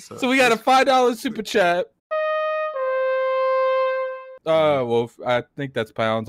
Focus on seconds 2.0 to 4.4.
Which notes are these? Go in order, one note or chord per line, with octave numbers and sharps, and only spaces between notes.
D#5
C5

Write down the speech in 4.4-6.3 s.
Uh, well, I think that's pounds.